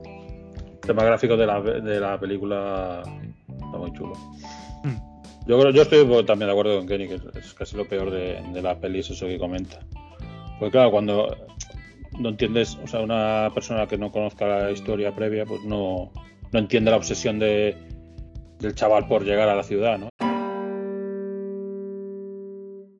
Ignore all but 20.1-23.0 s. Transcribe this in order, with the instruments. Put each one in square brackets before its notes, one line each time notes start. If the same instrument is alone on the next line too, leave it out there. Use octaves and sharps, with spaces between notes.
[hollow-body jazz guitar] G3 A#3 B5